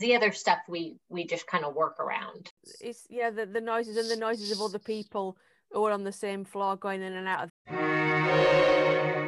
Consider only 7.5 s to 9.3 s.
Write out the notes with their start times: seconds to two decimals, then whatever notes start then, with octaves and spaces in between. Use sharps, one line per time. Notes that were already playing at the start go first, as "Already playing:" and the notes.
7.69 D#3 F#4
8.24 C5 C#5